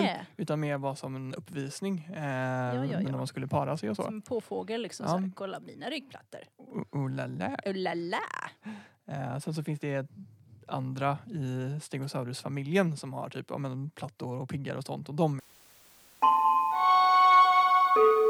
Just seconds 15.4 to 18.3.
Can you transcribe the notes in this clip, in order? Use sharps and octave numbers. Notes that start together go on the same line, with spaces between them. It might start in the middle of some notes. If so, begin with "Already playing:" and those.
A5 C6
F#5 C#6
A4